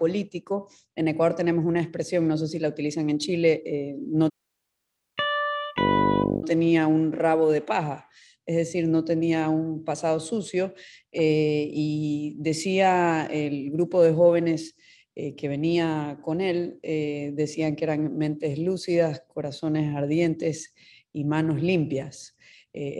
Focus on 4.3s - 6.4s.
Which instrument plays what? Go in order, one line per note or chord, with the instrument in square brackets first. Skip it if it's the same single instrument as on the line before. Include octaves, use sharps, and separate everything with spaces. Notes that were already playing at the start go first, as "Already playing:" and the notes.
[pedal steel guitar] D5
[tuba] G1 [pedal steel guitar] B4